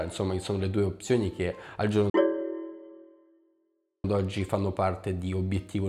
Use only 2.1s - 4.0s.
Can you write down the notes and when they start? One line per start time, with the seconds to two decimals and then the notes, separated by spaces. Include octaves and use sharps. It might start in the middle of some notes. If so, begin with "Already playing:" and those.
2.14 E4 F#4 G#4 C#5 D5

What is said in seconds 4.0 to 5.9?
d'oggi fanno parte di obiettivo